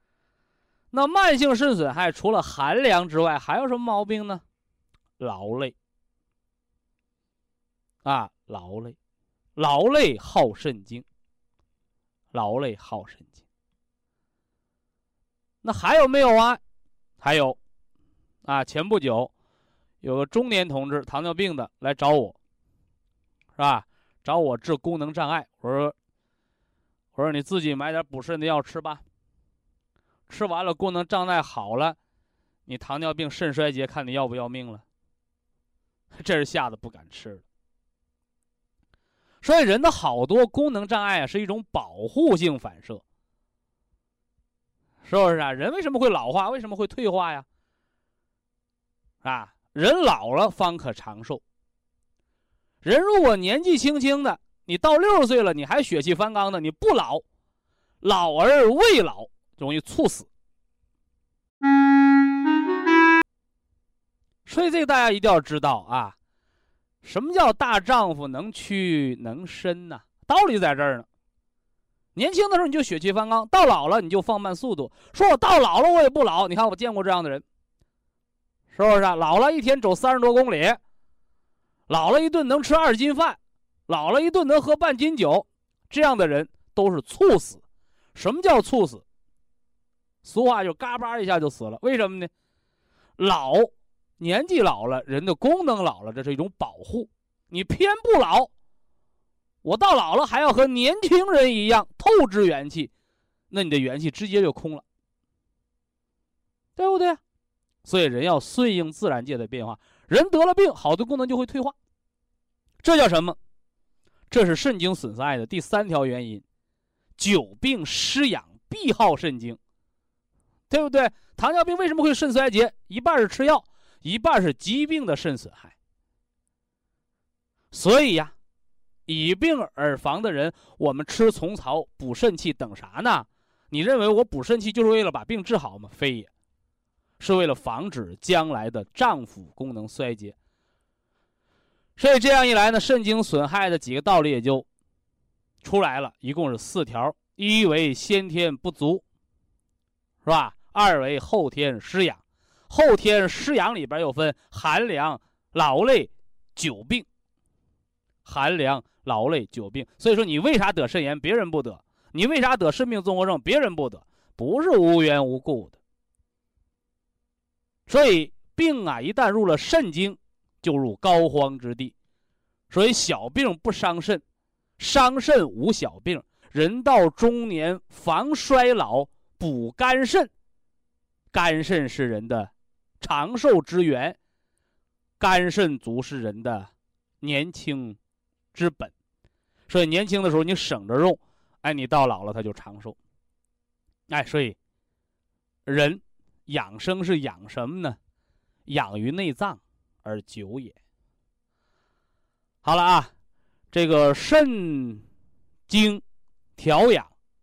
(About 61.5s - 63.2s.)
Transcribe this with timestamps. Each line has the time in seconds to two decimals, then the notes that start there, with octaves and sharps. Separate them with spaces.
61.64 C#4
62.45 D#4
62.67 F#4
62.86 E4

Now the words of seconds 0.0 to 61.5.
那慢性肾损害除了寒凉之外，还有什么毛病呢？劳累啊，劳累，劳累耗肾精，劳累耗肾精。那还有没有啊？还有啊，前不久有个中年同志，糖尿病的来找我。是吧？找我治功能障碍，我说，我说你自己买点补肾的药吃吧。吃完了，功能障碍好了，你糖尿病、肾衰竭，看你要不要命了。这是吓得不敢吃了。所以人的好多功能障碍啊，是一种保护性反射，是不是啊？人为什么会老化？为什么会退化呀？啊，人老了方可长寿。人如果年纪轻轻的，你到六十岁了，你还血气方刚的，你不老，老而未老，容易猝死。